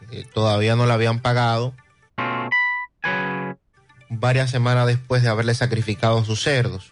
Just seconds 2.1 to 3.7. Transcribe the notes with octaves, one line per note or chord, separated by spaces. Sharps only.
B2 A3 C4 C#4 F4
B5
C#3 F#3 B4 G#5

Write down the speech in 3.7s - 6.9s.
varias semanas después de haberle sacrificado sus cerdos.